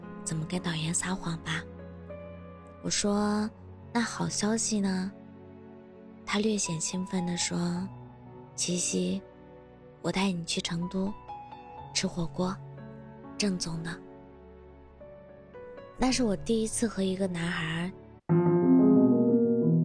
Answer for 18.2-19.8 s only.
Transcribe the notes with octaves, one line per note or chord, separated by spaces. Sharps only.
F3
F3
C3
G#3
B2
A#3
A#3
B2
E3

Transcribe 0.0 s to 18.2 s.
怎么跟导员撒谎吧。”我说：“那好消息呢？”他略显兴奋地说：“七夕，我带你去成都吃火锅，正宗的。那是我第一次和一个男孩